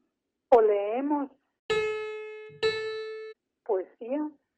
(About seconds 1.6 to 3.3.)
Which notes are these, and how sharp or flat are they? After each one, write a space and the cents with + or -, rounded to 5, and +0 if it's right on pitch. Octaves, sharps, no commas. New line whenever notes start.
A4 -40
A4 -10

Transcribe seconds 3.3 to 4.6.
poesía,